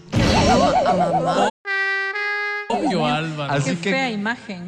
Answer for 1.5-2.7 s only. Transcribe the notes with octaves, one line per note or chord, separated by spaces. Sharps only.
G4
G#4